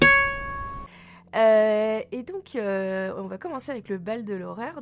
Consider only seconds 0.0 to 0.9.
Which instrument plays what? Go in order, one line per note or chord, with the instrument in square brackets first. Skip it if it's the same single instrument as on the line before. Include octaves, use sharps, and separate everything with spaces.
[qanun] C#5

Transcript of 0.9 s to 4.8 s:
Euh, et donc, euh, on va commencer avec le bal de l'horreur.